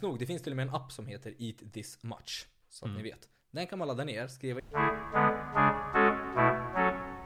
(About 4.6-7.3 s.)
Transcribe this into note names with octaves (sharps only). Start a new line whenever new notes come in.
D3 A3 E4 G#4
D3 G#3 B3
C#3 G#3 D4 G#4
G#3 C#4 F#4 A4
B2 A3 E4
F#3 C#4 F#4 A4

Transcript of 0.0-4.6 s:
nog, det finns till och med en app som heter Eat This Much. Att Mm. ni vet. Den kan man ladda ner, skriva